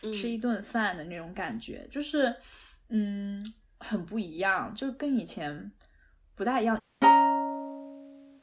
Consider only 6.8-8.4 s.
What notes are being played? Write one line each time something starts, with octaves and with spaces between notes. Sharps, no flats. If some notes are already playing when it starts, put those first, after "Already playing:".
C#4 D#5 A#5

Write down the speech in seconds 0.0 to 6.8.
吃一顿饭的那种感觉，就是，嗯，很不一样，就跟以前不大一样。